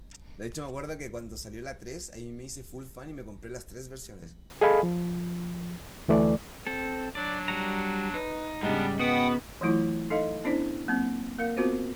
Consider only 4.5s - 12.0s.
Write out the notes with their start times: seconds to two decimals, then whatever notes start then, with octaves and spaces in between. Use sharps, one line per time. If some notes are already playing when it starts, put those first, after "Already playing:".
4.61 G#4 A4 D#5 F5 G#5 B5
4.83 F3
6.08 D2 E3 A3 D5
6.67 C4 A4
7.15 F#3 D4 D5
7.48 G3 F#4 A#5
8.14 D#4 B4
8.63 G#2 C#3 G3 B3 D4
9.00 B3 F#4 F#5 G5 D#6
9.61 E3 F#3 A3 E4 F4
10.10 D#4 A4 D#5 F5
10.44 B3 C#4 D4 E4 C5 D5
10.87 F#3 A#3 C4
11.38 A#3 A#4 F5
11.57 B3 C4 F4 F#4 A#4 C5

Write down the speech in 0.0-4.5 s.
De hecho, me acuerdo que cuando salió la 3, ahí me hice full fan y me compré las tres versiones.